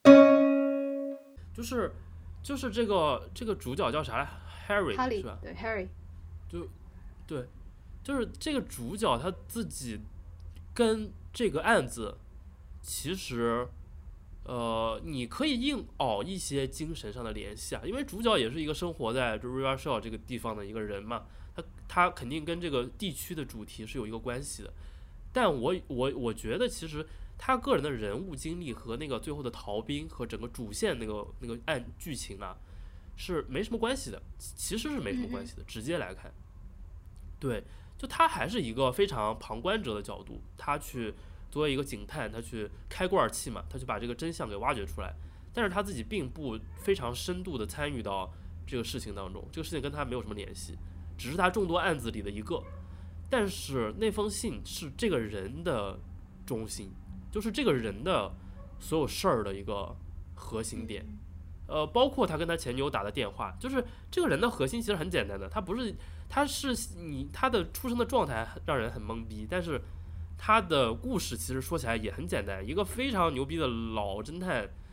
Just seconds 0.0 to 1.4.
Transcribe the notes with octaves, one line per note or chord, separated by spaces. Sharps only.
C#4 D#5